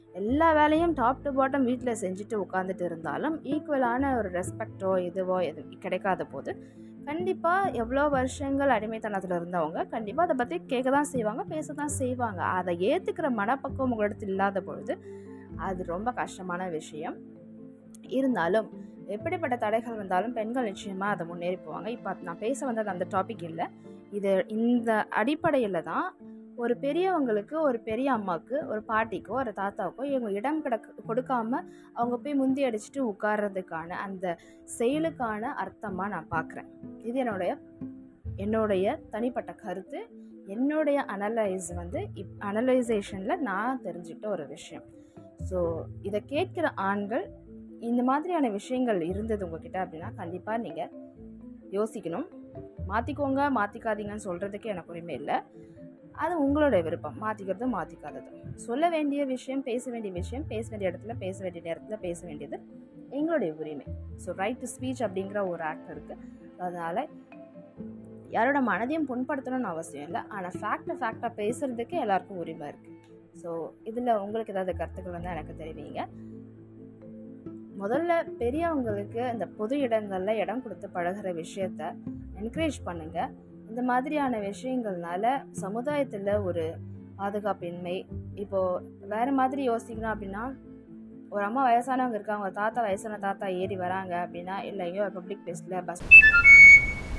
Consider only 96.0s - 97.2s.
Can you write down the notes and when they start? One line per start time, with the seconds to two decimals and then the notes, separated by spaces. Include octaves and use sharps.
96.11 E7
96.22 A6
96.33 F6
96.44 C#7